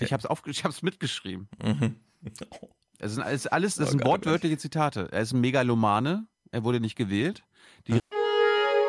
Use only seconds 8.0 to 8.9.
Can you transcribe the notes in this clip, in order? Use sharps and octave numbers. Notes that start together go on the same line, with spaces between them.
G#4 A#4
A#4
C#5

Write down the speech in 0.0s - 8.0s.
ich hab's auf, ich hab's mitgeschrieben. Mhm. Es sind alles, alles das oh sind Gott, wortwörtliche Zitate. Er ist ein Megalomane. Er wurde nicht gewählt. Die Aha.